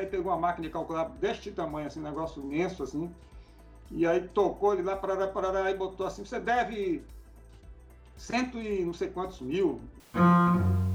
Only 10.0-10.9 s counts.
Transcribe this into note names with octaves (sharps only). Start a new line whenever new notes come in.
F3
F#2